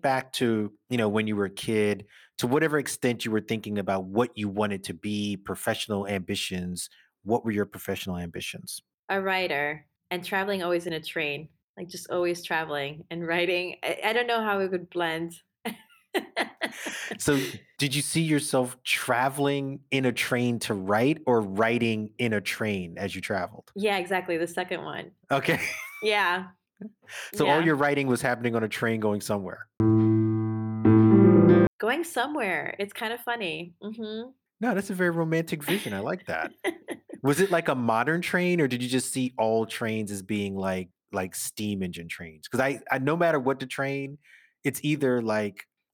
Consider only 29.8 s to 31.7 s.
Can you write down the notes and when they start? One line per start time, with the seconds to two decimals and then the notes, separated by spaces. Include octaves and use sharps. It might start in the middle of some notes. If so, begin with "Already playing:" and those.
Already playing: A2
30.85 A2
31.11 G3
31.23 F3
31.36 E3
31.49 F3